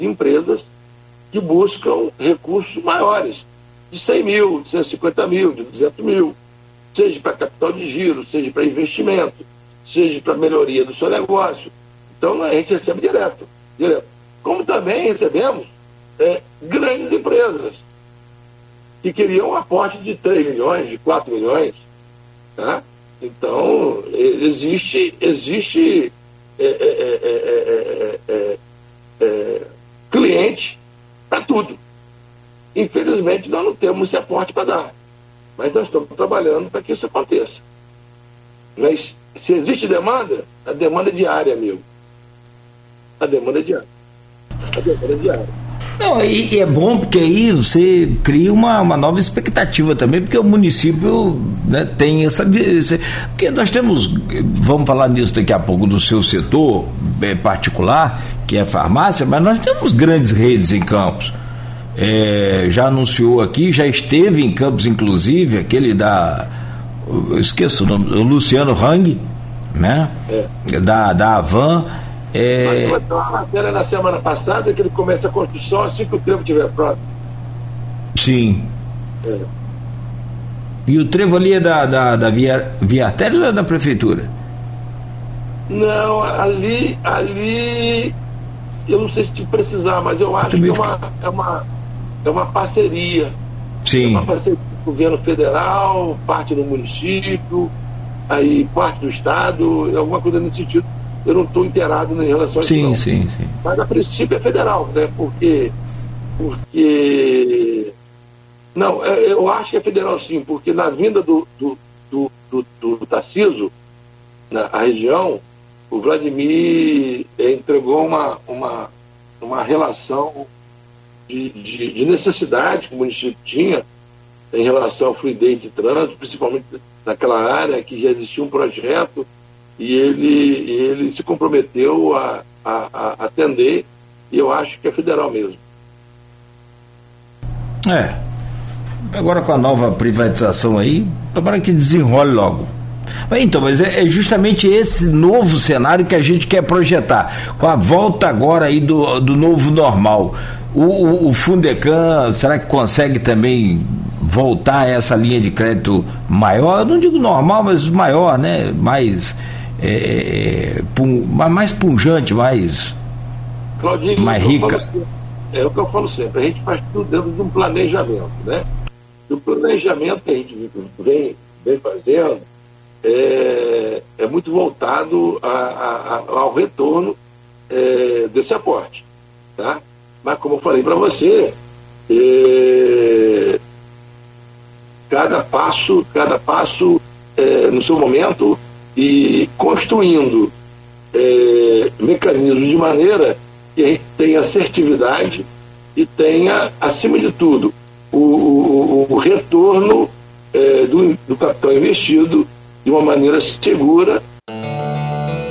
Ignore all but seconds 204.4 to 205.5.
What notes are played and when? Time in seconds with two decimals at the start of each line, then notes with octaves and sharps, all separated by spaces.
204.48 A2
204.63 D3
204.79 D2
204.95 D3
205.12 D2
205.28 E3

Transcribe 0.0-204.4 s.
empresas que buscam recursos maiores, de 100 mil, de 150 mil, de 200 mil, seja para capital de giro, seja para investimento, seja para melhoria do seu negócio. Então a gente recebe direto Como também recebemos é, grandes empresas que queriam um aporte de 3 milhões, de 4 milhões. Tá? Então, existe, existe é, é, é, é cliente para tudo. Infelizmente, nós não temos esse aporte para dar. Mas nós estamos trabalhando para que isso aconteça. Mas se existe demanda, a demanda é diária, amigo a demanda é diária. A demanda é diária. Não, e, e, é bom porque aí você cria uma, uma nova expectativa também, porque o município né, tem essa. Porque nós temos, vamos falar nisso daqui a pouco, do seu setor é, particular, que é farmácia, mas nós temos grandes redes em Campos. É, já anunciou aqui, já esteve em Campos, inclusive, aquele da. Eu esqueço o nome, o Luciano Hang, né? É. Da, da Avan é... Mas uma matéria na semana passada que ele começa a construção assim que o trevo estiver pronto. Sim. É. E o trevo ali é da, da, da via, via Artérios ou é da prefeitura? Não, ali, ali eu não sei se te precisar, mas eu acho que é uma, é uma, é uma parceria. Sim. É uma parceria do governo federal, parte do município, aí parte do estado, alguma coisa nesse sentido eu não estou inteirado em relação a isso. Sim, sim, sim. Mas a princípio é federal, né? Porque. Porque. Não, é, eu acho que é federal sim, porque na vinda do, do, do, do, do Tarciso, na região, o Vladimir eh, entregou uma, uma, uma relação de, de, de, necessidade que o município tinha em relação à fluidez de trânsito, principalmente naquela área que já existia um projeto e ele, ele se comprometeu a, a, a atender, e eu acho que é federal mesmo. É. Agora com a nova privatização aí, tomara que desenrole logo. Então, mas é, é, justamente esse novo cenário que a gente quer projetar, com a volta agora aí do, do novo normal. O, o, o Fundecan, será que consegue também voltar a essa linha de crédito maior? Eu não digo normal, mas maior, né? Mais é, é, é pum, mais punjante, mais, Claudinho, mais rica. é o que eu falo sempre, a gente faz tudo dentro de um planejamento, né? E o planejamento que a gente vem, vem fazendo é, é muito voltado a, a, ao retorno é, desse aporte. Tá? Mas como eu falei para você, é, cada passo, cada passo é, no seu momento e construindo é, mecanismos de maneira que a gente tenha assertividade e tenha, acima de tudo, o, o, o retorno é, do, do capital investido de uma maneira segura